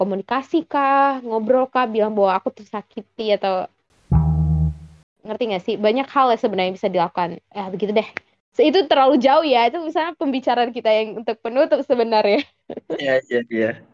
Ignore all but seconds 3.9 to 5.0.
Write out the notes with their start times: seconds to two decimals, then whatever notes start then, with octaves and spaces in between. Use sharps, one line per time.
4.12 D#2 C3 D#3 E3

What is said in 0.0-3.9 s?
Komunikasi kah? Ngobrol kah? Bilang bahwa aku tersakiti atau